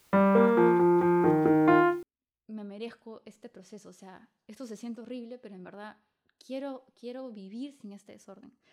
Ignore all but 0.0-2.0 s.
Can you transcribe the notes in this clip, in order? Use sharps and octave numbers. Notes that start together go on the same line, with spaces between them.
G3
A#3
F3
F3
F3
D#3
D#3
F4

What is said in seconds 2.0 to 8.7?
me merezco este proceso, o sea, esto se siente horrible, pero en verdad quiero, quiero vivir sin este desorden.